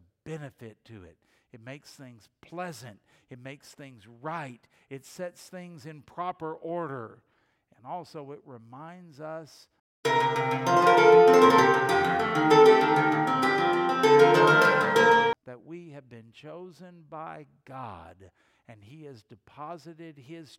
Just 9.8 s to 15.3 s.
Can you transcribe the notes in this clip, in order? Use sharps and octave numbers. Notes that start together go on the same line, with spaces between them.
C3 A#4
C3
C3
C3
F3 C5
C5
F3 A#4
F3 A4
F3
C4
C5
A#2 A#4
A4
C3 G4
C3
F2 G4
F2
A3
D#3
C4 A4
A3 G4
D#3
D#3
A#2
C4
G2 G4
F3
C4
C4
D3 A4
F3 A#4
D#3 C5
A3 A#4
G3 C5
A#2
A#3 A#4
A#3